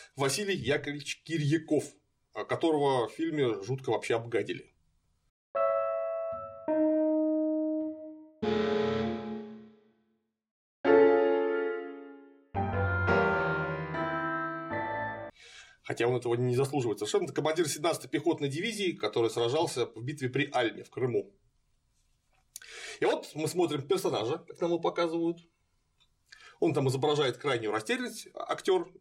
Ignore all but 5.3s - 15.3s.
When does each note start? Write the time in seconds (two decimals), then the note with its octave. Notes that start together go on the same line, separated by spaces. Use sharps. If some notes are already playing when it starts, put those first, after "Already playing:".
5.55 C#5 E5 E6
6.68 D#4
8.43 A3 F4 G#4
10.84 C#4 F4 G#4 A4
12.54 A#1 G2 G3 G5
12.73 F#2 F4 B4
13.07 E2 G3 G4 A#4 C#5 F5
13.39 D#3
13.94 C4 E4 G6 A6
14.70 A1 D5 A5 B6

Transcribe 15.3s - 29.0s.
Хотя он этого не заслуживает совершенно. Это командир 17-й пехотной дивизии, который сражался в битве при Альме в Крыму. И вот мы смотрим персонажа, как нам его показывают. Он там изображает крайнюю растерянность, актер